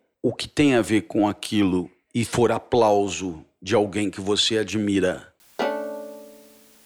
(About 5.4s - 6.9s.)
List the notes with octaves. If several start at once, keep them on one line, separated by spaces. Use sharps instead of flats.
A3 C#4 D4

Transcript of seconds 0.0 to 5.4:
o que tem a ver com aquilo e for aplauso de alguém que você admira,